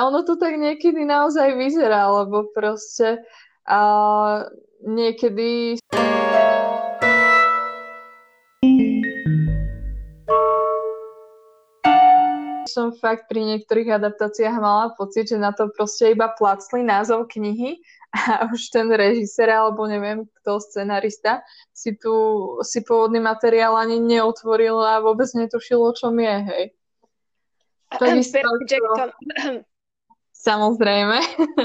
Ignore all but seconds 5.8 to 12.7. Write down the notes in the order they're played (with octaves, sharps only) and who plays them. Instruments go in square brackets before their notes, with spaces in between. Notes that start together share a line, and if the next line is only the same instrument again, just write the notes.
[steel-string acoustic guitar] G#3 A#3 [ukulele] G4 B4 D5 [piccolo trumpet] C#5
[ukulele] C5 E5 F5
[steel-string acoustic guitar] A#3 B4 [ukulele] D5 [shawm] E5 [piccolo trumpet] E6
[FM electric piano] C4
A3
A#6
D#3
G1
[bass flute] A4 [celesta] D#5 C#6
[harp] D4 F5 F#5 A5 A#5 C#7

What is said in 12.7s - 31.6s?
som fakt pri niektorých adaptáciách mala pocit, že na to proste iba placli názov knihy a už ten režisér alebo neviem kto, scenarista si tu si pôvodný materiál ani neotvoril a vôbec netušil, o čom je, hej. Takisto, Jackson. Samozrejme.